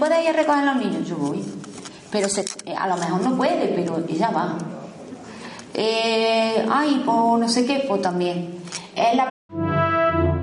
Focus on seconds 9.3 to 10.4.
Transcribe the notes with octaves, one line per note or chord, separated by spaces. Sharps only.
G2 D3 F3 E4
F2 D3 F3